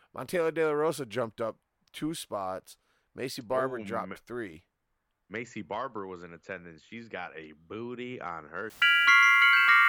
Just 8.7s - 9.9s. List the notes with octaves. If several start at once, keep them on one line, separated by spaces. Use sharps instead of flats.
F6 G#6 B6 D7 F7 F#7
C#6 F6 B6 C7
C7
F6 C7 C#7 F#7
G6 E7
D6 F6 A#6 C7 C#7